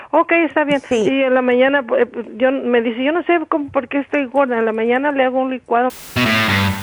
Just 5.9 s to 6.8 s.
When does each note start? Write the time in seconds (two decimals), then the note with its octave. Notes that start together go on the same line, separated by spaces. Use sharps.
6.16 B2
6.26 A2
6.48 G2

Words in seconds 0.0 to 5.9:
Ok, está bien. Sí. Y en la mañana, eh, yo me dice, yo no sé cómo, por qué estoy gorda. En la mañana le hago un licuado.